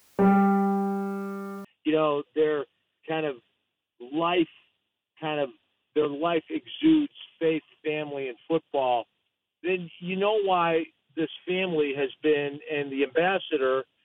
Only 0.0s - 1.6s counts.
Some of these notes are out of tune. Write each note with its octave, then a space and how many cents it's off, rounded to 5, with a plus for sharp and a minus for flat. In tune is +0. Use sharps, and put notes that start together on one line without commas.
G3 +10